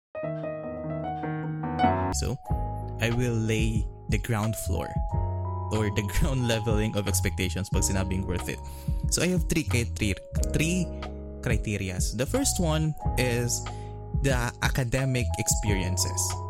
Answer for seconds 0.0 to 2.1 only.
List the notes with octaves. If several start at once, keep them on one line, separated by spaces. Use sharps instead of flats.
D#5
D#3 E5
D#3 D#5
E2 D#5
D#5
D#3
E5
D#3 F#5
D#3
D#3
E2
F#5
F#2 E5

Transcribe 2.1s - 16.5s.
So, I will lay the ground floor or the ground leveling of expectations pag sinabing worth it. So, I have three, three, three criteria. The first one is the academic experiences